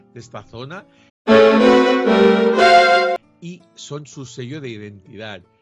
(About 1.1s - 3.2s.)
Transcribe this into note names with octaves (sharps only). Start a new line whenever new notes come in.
A3 C#4 G#4 A4
C4 F#4 B4
G3 A3 A#4
F#4 C5 F5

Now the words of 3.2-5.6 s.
y son su sello de identidad.